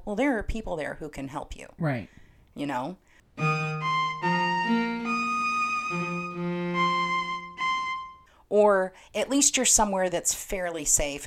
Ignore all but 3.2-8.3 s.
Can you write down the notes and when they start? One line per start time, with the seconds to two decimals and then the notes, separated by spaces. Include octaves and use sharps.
3.39 D#3 D#6
3.82 C6
4.22 F3 A#5
4.65 A#3
5.06 D#6
5.90 F3
6.33 F3
6.75 C6
7.59 C6